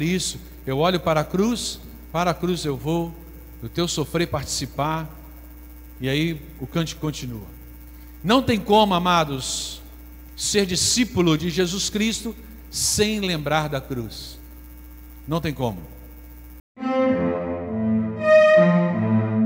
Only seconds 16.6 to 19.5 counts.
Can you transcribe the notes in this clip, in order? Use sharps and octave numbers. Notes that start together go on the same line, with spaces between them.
C4
F2
A2
D#5
F3
A2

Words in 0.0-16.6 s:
isso. Eu olho para a cruz, para a cruz eu vou, do teu sofrer participar. E aí o cântico continua. Não tem como, amados, ser discípulo de Jesus Cristo sem lembrar da cruz. Não tem como.